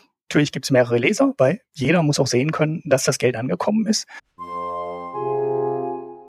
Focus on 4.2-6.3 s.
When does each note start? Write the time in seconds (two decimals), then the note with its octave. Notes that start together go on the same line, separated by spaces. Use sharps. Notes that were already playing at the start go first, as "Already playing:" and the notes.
4.39 F2 C6
5.14 C3 F4 G#4 G#5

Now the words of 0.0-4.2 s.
Natürlich gibt es mehrere Leser, weil jeder muss auch sehen können, dass das Geld angekommen ist.